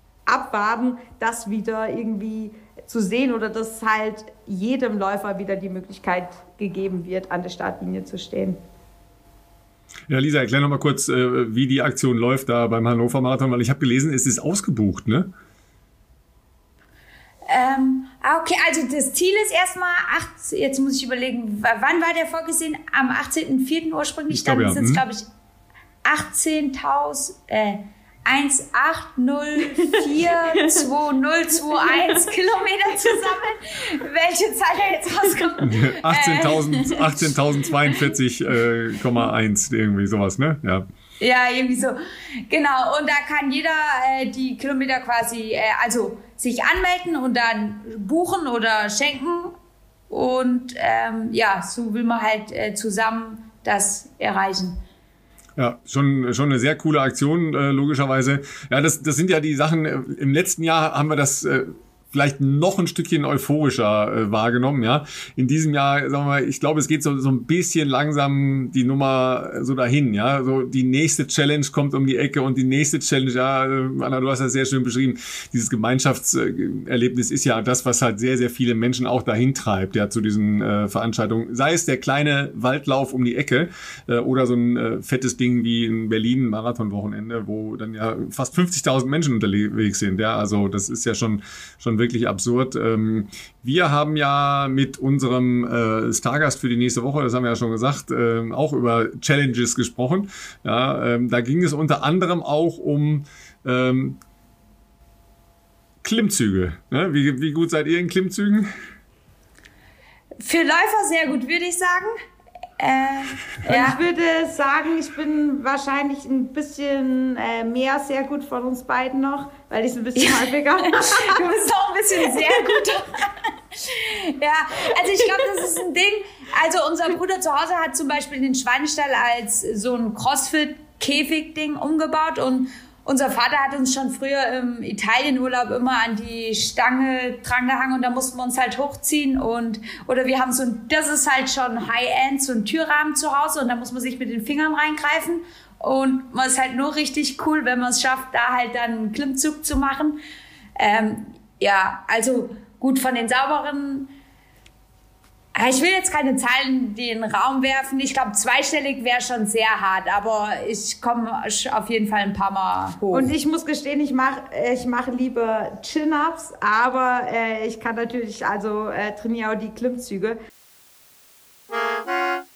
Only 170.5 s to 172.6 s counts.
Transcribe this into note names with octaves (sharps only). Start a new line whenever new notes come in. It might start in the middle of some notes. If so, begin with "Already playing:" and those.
A3 A#3 G#4
C#4 F4 F#5